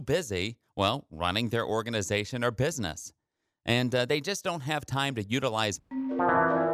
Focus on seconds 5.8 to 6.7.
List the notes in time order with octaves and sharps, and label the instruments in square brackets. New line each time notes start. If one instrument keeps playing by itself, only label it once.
[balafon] C4
F4 A#4 D5
[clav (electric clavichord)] F3
[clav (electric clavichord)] E3 [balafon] C4
[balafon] F4 A#4 D5